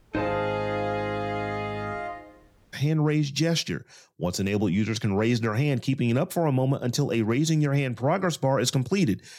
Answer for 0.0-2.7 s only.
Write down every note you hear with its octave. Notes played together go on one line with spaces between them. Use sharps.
G#1 D#4 F4 G#4 C5 D#5 F5 A5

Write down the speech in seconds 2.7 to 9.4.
hand raise gesture. Once enabled, users can raise their hand, keeping it up for a moment until a raising your hand progress bar is completed.